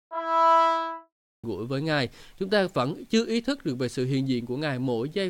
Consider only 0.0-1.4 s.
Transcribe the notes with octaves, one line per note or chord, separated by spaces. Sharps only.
E4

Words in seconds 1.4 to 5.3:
gũi với Ngài. Chúng ta vẫn chưa ý thức được về sự hiện diện của Ngài mỗi giây